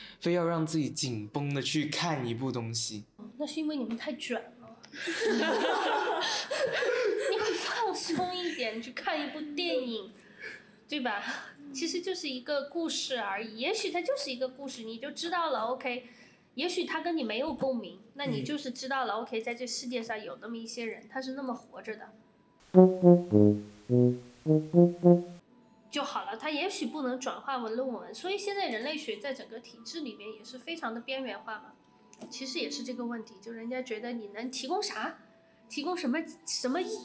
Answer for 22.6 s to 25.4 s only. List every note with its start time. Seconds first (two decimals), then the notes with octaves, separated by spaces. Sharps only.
22.75 F#3
23.04 F3
23.32 G#2
23.90 B2
24.47 D#3
24.75 F3
25.04 F3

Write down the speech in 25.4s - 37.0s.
就好了。他也许不能转化为论文，所以现在人类学在整个体制里面也是非常的边缘化嘛。其实也是这个问题，就人家觉得你能提供啥？提供什么什么意